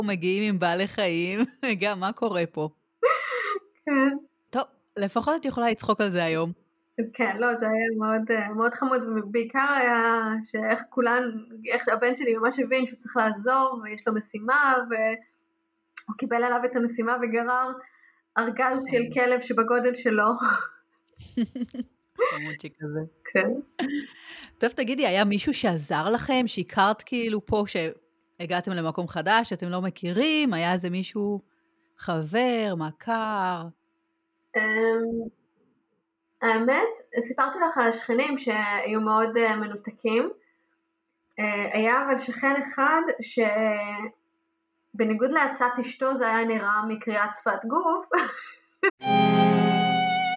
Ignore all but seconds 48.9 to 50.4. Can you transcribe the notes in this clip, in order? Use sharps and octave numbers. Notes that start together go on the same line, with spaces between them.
C3 F3 G#3 G5
F#5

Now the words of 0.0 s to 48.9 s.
מגיעים עם בעלי חיים, גם מה קורה פה? כן. לפחות את יכולה לצחוק על זה היום. כן, לא, זה היה מאוד, אה, מאוד חמוד, ובעיקר היה שאיך כולן, איך הבן שלי ממש הבין שהוא צריך לעזור ויש לו משימה, והוא קיבל עליו את המשימה וגרר ארגז של כלב שבגודל שלו. חמוד שכזה. כן. טוב, תגידי, היה מישהו שעזר לכם, שהכרת כאילו פה, שהגעתם למקום חדש, שאתם לא מכירים? היה איזה מישהו חבר, מכר? אמ, האמת, סיפרתי לך על השכנים שהיו מאוד אה, מנותקים. אה, היה אבל שכן אחד שבניגוד לעצת אשתו זה היה נראה מקריאת שפת גוף,